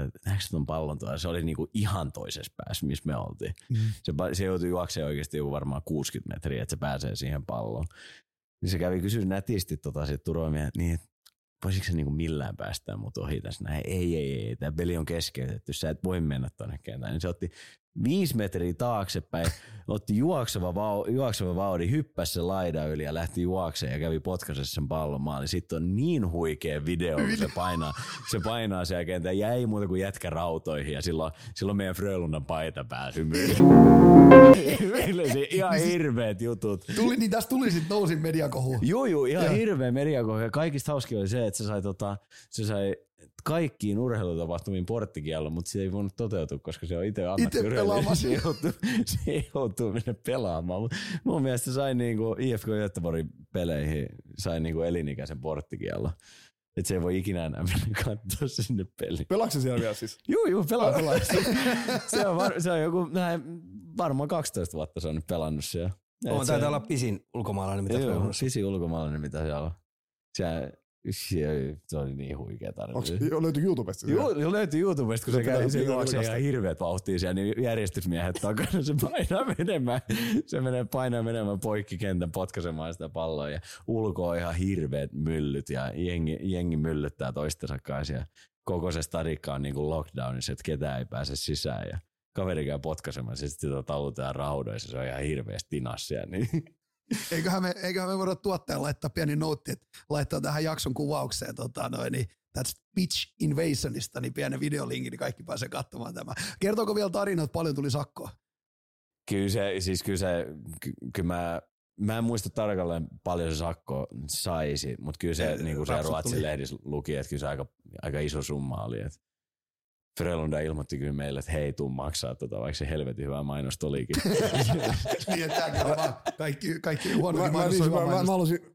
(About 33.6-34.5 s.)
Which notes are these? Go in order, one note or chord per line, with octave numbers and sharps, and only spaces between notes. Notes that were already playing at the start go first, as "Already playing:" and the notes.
Already playing: C#3 F3
D#2
D#2
F3
C#3
C4 C5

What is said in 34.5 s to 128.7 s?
Meille ihan hirveät jutut. Tuli, niin tästä tuli sitten nousin mediakohu. Joo, joo, ihan ja. hirveä mediakohu. Ja kaikista hauskin oli se, että se sai, tota, se sai kaikkiin urheilutapahtumiin porttikiello, mutta se ei voinut toteutua, koska se on itse ammattiurheilija. Se joutuu, se joutuu mennä pelaamaan. Mun mielestä se sai niinku IFK Göteborgin peleihin sai niinku elinikäisen porttikiello. Että se ei voi ikinä enää mennä katsoa sinne peliin. Pelaatko se siellä vielä siis? Joo, joo, pelaa, pelaa. se, on var, se on joku, näin, varmaan 12 vuotta se on nyt pelannut siellä. On, taitaa olla pisin ulkomaalainen, mitä joo, pisin ulkomaalainen, mitä siellä on. Siellä se, se oli niin huikea tarina. Onko löytyy YouTubesta? Joo, jo löytyy YouTubesta, kun se, käy, se juoksee ihan hirveät vauhtia siellä, niin järjestysmiehet takana, se painaa menemään, se menee painaa menemään poikki kentän potkaisemaan sitä palloa ja ulkoa ihan hirveät myllyt ja jengi, jengi myllyttää toistensa kanssa ja koko se stadikka on niin kuin lockdownissa, että ketään ei pääse sisään ja kaveri käy potkaisemaan, sitten sitä talutetaan raudoissa, se on ihan hirveästi tinassia, niin eiköhän, me, eiköhän me voida tuottaja laittaa pieni noutti, että laittaa tähän jakson kuvaukseen tota, noin, niin, tästä Pitch Invasionista, niin pienen videolinkin, niin kaikki pääsee katsomaan tämä. Kertooko vielä tarina, että paljon tuli sakkoa? Kyllä se, siis kyllä se, ky, kyllä mä, mä en muista tarkalleen paljon se sakko saisi, mutta kyllä se, niin kuin se Ruotsin lehdissä luki, että kyllä se aika, aika iso summa oli. Että Frelunda ilmoitti kyllä meille, että hei, tuu maksaa tota, vaikka se helvetin hyvä mainos olikin. niin, että tämäkin on vaan kaikki, kaikki huono mä, mainos niin, mä, mä, mä halusin,